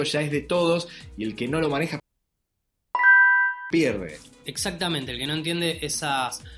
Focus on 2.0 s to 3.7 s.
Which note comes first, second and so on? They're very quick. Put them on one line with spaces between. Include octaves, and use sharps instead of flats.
B5 B6 G6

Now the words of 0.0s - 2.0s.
ya es de todos y el que no lo maneja